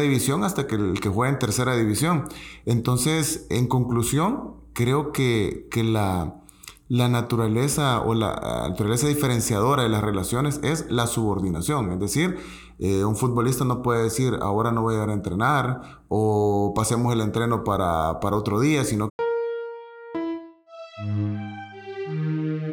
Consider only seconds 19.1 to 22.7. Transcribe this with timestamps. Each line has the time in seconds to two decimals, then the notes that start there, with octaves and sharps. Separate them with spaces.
19.19 A#4
20.15 E4
20.65 E5
20.96 G#2
21.29 G5
21.70 G4
22.04 D#3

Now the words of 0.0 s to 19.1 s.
división hasta que el que juega en tercera división. Entonces, en conclusión, creo que, que la, la naturaleza o la naturaleza diferenciadora de las relaciones es la subordinación. Es decir, eh, un futbolista no puede decir ahora no voy a ir a entrenar o pasemos el entreno para, para otro día, sino